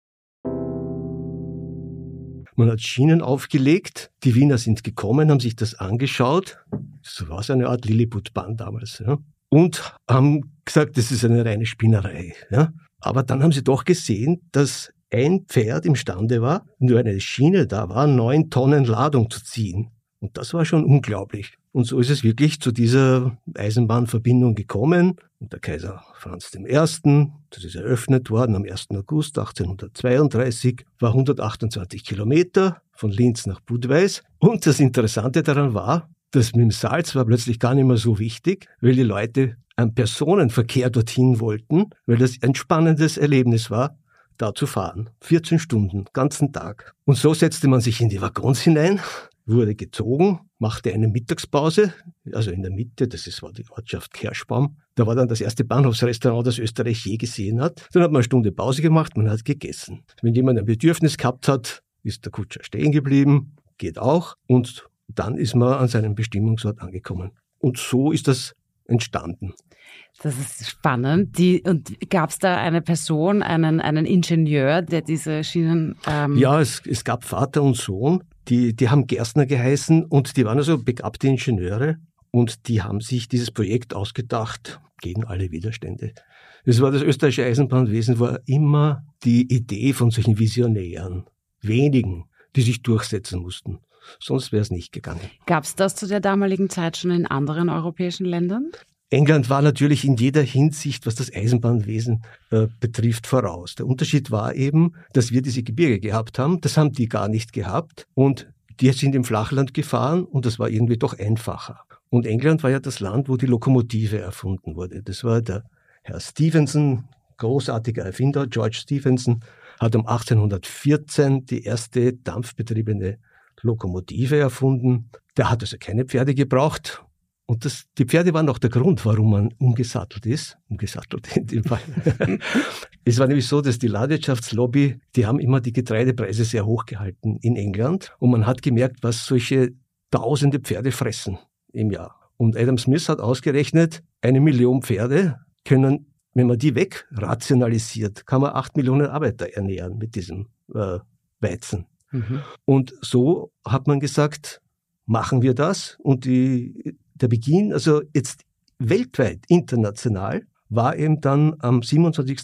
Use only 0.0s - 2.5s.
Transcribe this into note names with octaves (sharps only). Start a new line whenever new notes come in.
E2 C3 E3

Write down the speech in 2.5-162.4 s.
Man hat Schienen aufgelegt. Die Wiener sind gekommen, haben sich das angeschaut. So war es eine Art Lilliputbahn damals. Ja. Und haben gesagt, das ist eine reine Spinnerei. Ja. Aber dann haben sie doch gesehen, dass ein Pferd imstande war, nur eine Schiene da war, neun Tonnen Ladung zu ziehen. Und das war schon unglaublich. Und so ist es wirklich zu dieser Eisenbahnverbindung gekommen. Und der Kaiser Franz I., das ist eröffnet worden am 1. August 1832, war 128 Kilometer von Linz nach Budweis. Und das Interessante daran war, dass mit dem Salz war plötzlich gar nicht mehr so wichtig, weil die Leute einen Personenverkehr dorthin wollten, weil das ein spannendes Erlebnis war, da zu fahren. 14 Stunden, ganzen Tag. Und so setzte man sich in die Waggons hinein, wurde gezogen, machte eine Mittagspause, also in der Mitte, das ist, war die Ortschaft Kerschbaum. Da war dann das erste Bahnhofsrestaurant, das Österreich je gesehen hat. Dann hat man eine Stunde Pause gemacht, man hat gegessen. Wenn jemand ein Bedürfnis gehabt hat, ist der Kutscher stehen geblieben, geht auch. Und dann ist man an seinem Bestimmungsort angekommen. Und so ist das entstanden. Das ist spannend. Die, und gab es da eine Person, einen, einen Ingenieur, der diese Schienen... Ähm ja, es, es gab Vater und Sohn, die, die haben Gerstner geheißen und die waren also begabte Ingenieure und die haben sich dieses Projekt ausgedacht gegen alle Widerstände. Es war das österreichische Eisenbahnwesen, war immer die Idee von solchen Visionären, wenigen, die sich durchsetzen mussten. Sonst wäre es nicht gegangen. Gab es das zu der damaligen Zeit schon in anderen europäischen Ländern? England war natürlich in jeder Hinsicht, was das Eisenbahnwesen äh, betrifft, voraus. Der Unterschied war eben, dass wir diese Gebirge gehabt haben. Das haben die gar nicht gehabt. Und die sind im Flachland gefahren und das war irgendwie doch einfacher. Und England war ja das Land, wo die Lokomotive erfunden wurde. Das war der Herr Stevenson, großartiger Erfinder, George Stevenson, hat um 1814 die erste dampfbetriebene Lokomotive erfunden. Der hat also keine Pferde gebraucht. Und das, die Pferde waren auch der Grund, warum man umgesattelt ist. Umgesattelt in dem Fall. es war nämlich so, dass die Landwirtschaftslobby, die haben immer die Getreidepreise sehr hoch gehalten in England. Und man hat gemerkt, was solche tausende Pferde fressen im Jahr. Und Adam Smith hat ausgerechnet, eine Million Pferde können, wenn man die wegrationalisiert, kann man acht Millionen Arbeiter ernähren mit diesem äh, Weizen. Mhm. Und so hat man gesagt, machen wir das. Und die, der Beginn, also jetzt weltweit, international, war eben dann am 27.